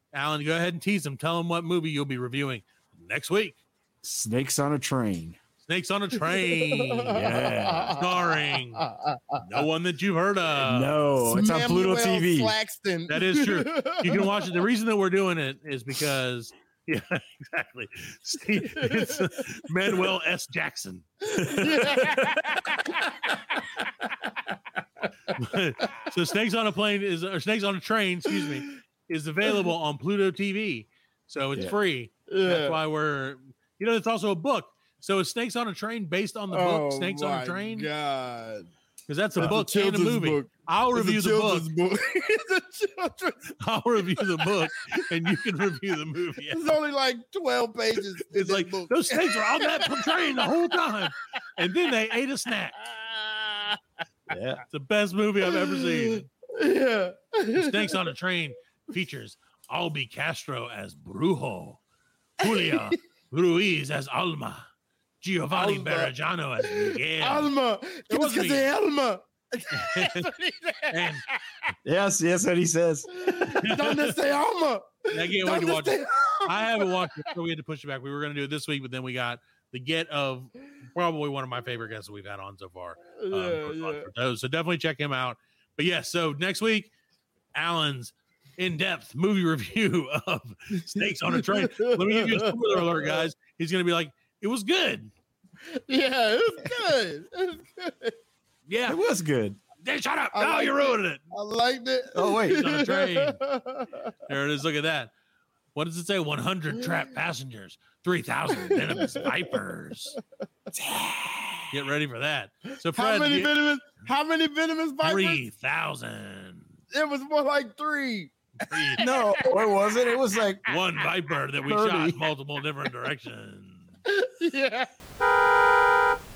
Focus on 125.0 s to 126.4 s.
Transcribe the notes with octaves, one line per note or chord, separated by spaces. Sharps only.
G#4 A#4 B4 G5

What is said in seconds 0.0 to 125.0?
Alan, go ahead and tease them. Tell them what movie you'll be reviewing next week. Snakes on a train. Snakes on a Train. Yeah. Starring no one that you've heard of. No, it's on Pluto TV. Flaxton. That is true. You can watch it. The reason that we're doing it is because, yeah, exactly. Steve, it's uh, Manuel S. Jackson. so Snakes on a Plane is, or Snakes on a Train, excuse me, is available on Pluto TV. So it's Yeah. free. Yeah. That's why we're, you know, it's also a book. So it's Snakes on a Train based on the book Oh Snakes on a Train? God. Because that's a book and a movie. book. I'll It's review the book. book. it's a children's. I'll review the book and you can review the movie. It's only like 12 pages. It's like book. those snakes were on that train the whole time. And then they ate a snack. Yeah. It's the best movie I've ever seen. yeah. Snakes on a Train features Alby Castro as Brujo, Julia Ruiz as Alma, Giovanni Alma. Bejarano as Miguel, Alma. It was wasn't because of Alma. and Yes, yes, what he says. Don't say Alma. I can't wait to watch it. I haven't watched it, so we had to push it back. We were going to do it this week, but then we got the get of probably one of my favorite guests that we've had on so far. um, Yeah, yeah. those. So definitely check him out. But yes, so next week, Alan's in-depth movie review of Snakes on a Train. Let me give you a spoiler alert, guys. He's going to be like, "It was good." Yeah, it was good. It was good. Yeah, It was good. Hey, shut up! I No, you're it. ruining it. I liked it. Oh, wait. He's on a train. There it is. Look at that. What does it say? 100 trapped passengers, 3,000 venomous vipers. Get ready for that. So, How many you- venomous? How many venomous vipers? 3,000. It was more like three. No, or was it? It was like One viper that we 30. shot multiple different directions. Yeah.